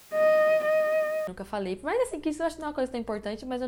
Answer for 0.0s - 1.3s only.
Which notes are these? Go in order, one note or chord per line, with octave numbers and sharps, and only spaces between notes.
D#5
D#5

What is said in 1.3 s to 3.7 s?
nunca falei. Mas assim, que isso eu acho que não é uma coisa tão importante, mas eu